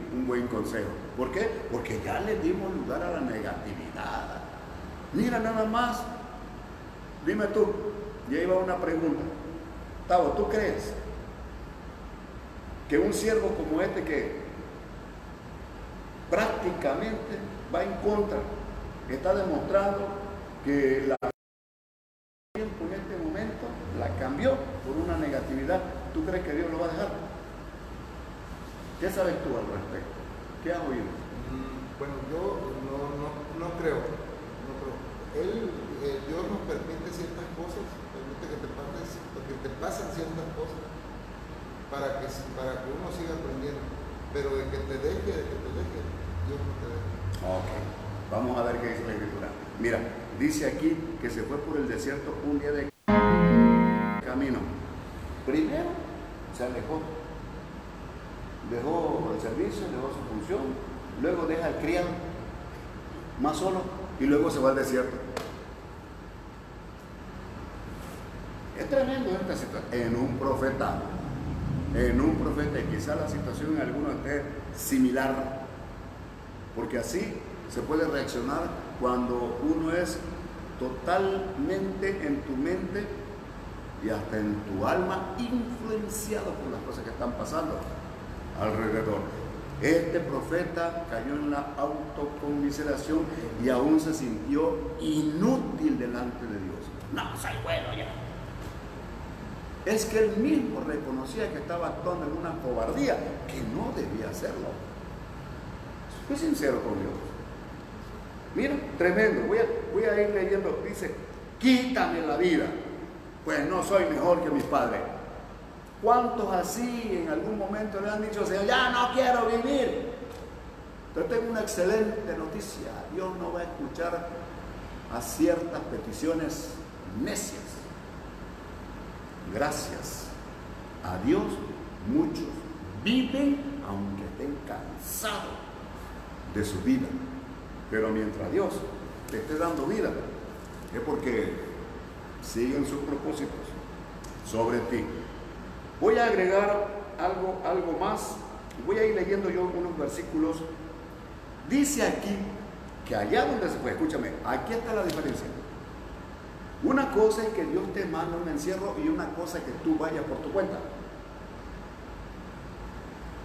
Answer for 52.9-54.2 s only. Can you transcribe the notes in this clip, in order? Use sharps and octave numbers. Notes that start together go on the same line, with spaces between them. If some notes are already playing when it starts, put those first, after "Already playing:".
A1 G#2 G#3
F3
A#3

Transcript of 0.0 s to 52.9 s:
un buen consejo. ¿Por qué? Porque ya le dimos lugar a la negatividad. Mira nada más, dime tú, ya iba una pregunta. Tavo, ¿tú crees que un siervo como este que prácticamente va en contra, está demostrando que la tiempo en este momento la cambió por una negatividad, ¿tú crees que Dios lo va a dejar? ¿Qué sabes tú al respecto? ¿Qué has oído? Mm, bueno, yo no, creo. Él, eh, Dios nos permite ciertas cosas, permite que te, pases, que te pasen ciertas cosas para que, para que uno siga aprendiendo. Pero de que te deje, de que te deje, Dios no te deja. Ok, vamos a ver qué dice la escritura. Mira, dice aquí que se fue por el desierto un día de